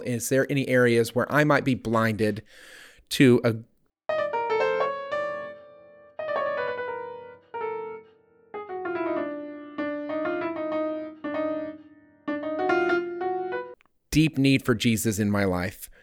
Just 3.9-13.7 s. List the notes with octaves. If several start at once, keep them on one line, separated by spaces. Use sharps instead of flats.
D#5
D5
A#4
A4
C5
C#5
D5
D#5
D5
C#5
D5
B4
B4
B4
A#4
A#4
A4
G#4
F#4
F4
E4
D#4
D4
D4
D#4
F4
E4
D#4
D#4
D4
D#4
D4
D#4
F#4
F4
F4
F#4
B4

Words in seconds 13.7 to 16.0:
deep need for Jesus in my life?